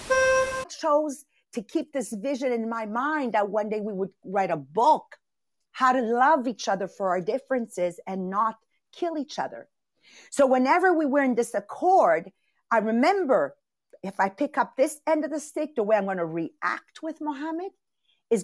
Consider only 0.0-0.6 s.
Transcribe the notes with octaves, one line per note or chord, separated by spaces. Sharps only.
C5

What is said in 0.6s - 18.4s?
chose to keep this vision in my mind that one day we would write a book, how to love each other for our differences and not kill each other. So whenever we were in disaccord, I remember if I pick up this end of the stick, the way I'm going to react with Mohammed is